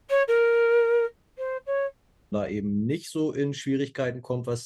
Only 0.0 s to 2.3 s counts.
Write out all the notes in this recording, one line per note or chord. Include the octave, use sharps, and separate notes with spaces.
C#5
A#4
C5
C#5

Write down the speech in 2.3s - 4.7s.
da eben nicht so in Schwierigkeiten kommt, was